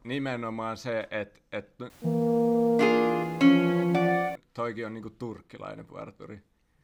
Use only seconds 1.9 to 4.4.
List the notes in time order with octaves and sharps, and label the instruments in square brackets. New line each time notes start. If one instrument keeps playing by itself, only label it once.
[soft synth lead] E3 [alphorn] A#3
[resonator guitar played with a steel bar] D4 F4 G#4
[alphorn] F3 [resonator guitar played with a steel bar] C#4
[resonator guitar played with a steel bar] D5 [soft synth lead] F#5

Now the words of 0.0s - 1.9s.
nimenomaan se, että et